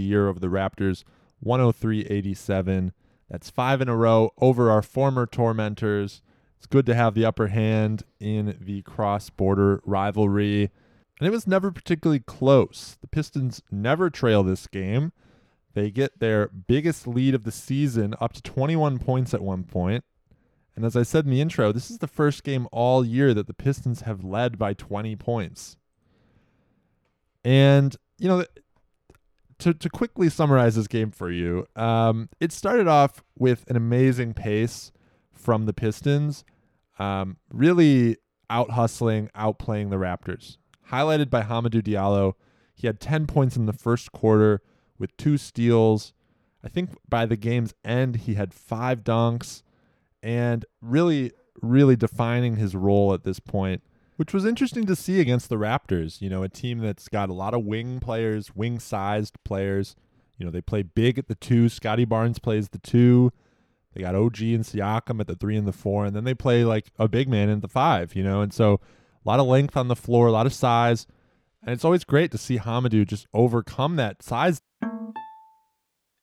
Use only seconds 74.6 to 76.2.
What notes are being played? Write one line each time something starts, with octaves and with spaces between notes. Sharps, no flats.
A3 A#3
A5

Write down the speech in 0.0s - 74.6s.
year over the Raptors, 103 87. That's five in a row over our former tormentors. It's good to have the upper hand in the cross border rivalry. And it was never particularly close. The Pistons never trail this game. They get their biggest lead of the season up to 21 points at one point. And as I said in the intro, this is the first game all year that the Pistons have led by 20 points. And, you know, to, to quickly summarize this game for you, um, it started off with an amazing pace from the Pistons, um, really out hustling, outplaying the Raptors. Highlighted by Hamidou Diallo, he had 10 points in the first quarter with two steals. I think by the game's end, he had five dunks and really, really defining his role at this point, which was interesting to see against the Raptors. You know, a team that's got a lot of wing players, wing sized players. You know, they play big at the two. Scottie Barnes plays the two. They got OG and Siakam at the three and the four, and then they play like a big man in the five, you know. And so a lot of length on the floor, a lot of size, and it's always great to see Hamidou just overcome that size